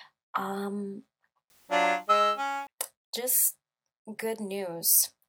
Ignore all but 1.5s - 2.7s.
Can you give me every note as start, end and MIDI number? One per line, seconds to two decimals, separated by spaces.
1.71 1.94 54
1.71 1.94 62
1.71 1.94 65
2.09 2.31 56
2.09 2.31 75
2.09 2.31 88
2.37 2.60 61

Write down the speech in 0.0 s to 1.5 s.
um,